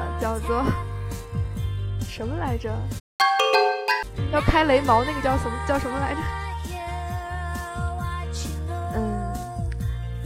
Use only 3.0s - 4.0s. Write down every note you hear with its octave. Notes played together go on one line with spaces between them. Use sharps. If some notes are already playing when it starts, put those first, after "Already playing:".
G5 C#6 G6 G#6
A4 C5 D6 D#7 F7
G#4 F#5 A5 G6
A5 B5 G6 G#6 A#6 B6